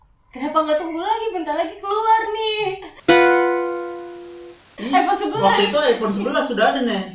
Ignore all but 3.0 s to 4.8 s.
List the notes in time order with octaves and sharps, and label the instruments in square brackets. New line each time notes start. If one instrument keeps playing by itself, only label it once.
[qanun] F4 B4 F#5